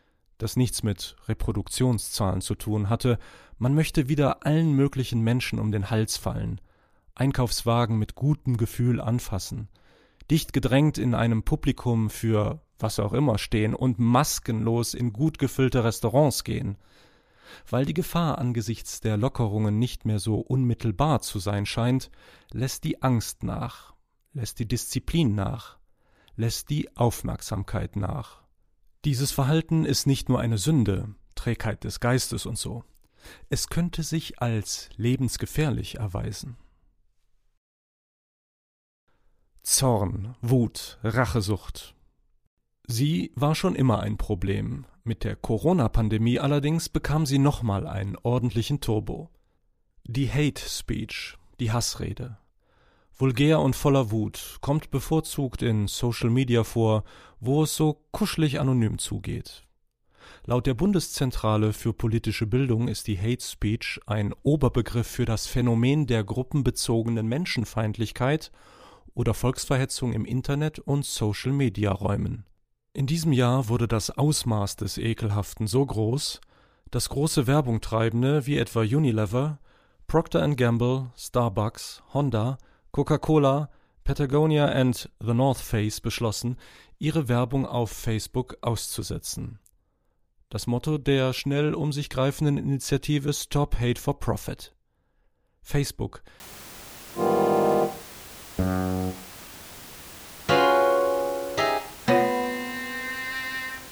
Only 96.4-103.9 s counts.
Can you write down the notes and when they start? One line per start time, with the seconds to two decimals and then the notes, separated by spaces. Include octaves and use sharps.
97.16 G#2 D#3 E3 G3 B3 F4
98.59 F#2
100.49 C#4 F4 F#4 G#4 B4 C5
101.57 D#4 G4 G#4 D#5 E5
102.08 B3 C4 F4 C#5 F#5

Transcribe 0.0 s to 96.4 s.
das nichts mit Reproduktionszahlen zu tun hatte. Man möchte wieder allen möglichen Menschen um den Hals fallen, Einkaufswagen mit gutem Gefühl anfassen, dicht gedrängt in einem Publikum für was auch immer stehen und maskenlos in gut gefüllte Restaurants gehen. Weil die Gefahr angesichts der Lockerungen nicht mehr so unmittelbar zu sein scheint, lässt die Angst nach, lässt die Disziplin nach, lässt die Aufmerksamkeit nach. Dieses Verhalten ist nicht nur eine Sünde, Trägheit des Geistes und so. Es könnte sich als lebensgefährlich erweisen. Zorn, Wut, Rachesucht, Sie war schon immer ein Problem. Mit der Corona-Pandemie allerdings bekam sie nochmal einen ordentlichen Turbo. Die Hate Speech, die Hassrede. Vulgär und voller Wut, kommt bevorzugt in Social Media vor, wo es so kuschelig anonym zugeht. Laut der Bundeszentrale für politische Bildung ist die Hate Speech ein Oberbegriff für das Phänomen der gruppenbezogenen Menschenfeindlichkeit oder Volksverhetzung im Internet und Social Media Räumen. In diesem Jahr wurde das Ausmaß des Ekelhaften so groß, dass große Werbungtreibende wie etwa Unilever, Procter Gamble, Starbucks, Honda, Coca-Cola, Patagonia und The North Face beschlossen, ihre Werbung auf Facebook auszusetzen. Das Motto der schnell um sich greifenden Initiative Stop Hate for Profit. Facebook,